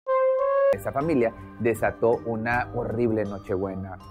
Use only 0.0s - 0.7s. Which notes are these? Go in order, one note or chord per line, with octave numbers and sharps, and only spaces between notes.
C5
C#5